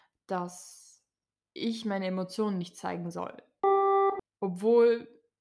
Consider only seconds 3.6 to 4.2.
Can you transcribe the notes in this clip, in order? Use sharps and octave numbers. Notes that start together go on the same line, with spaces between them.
G4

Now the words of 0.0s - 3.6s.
dass ich meine Emotionen nicht zeigen soll,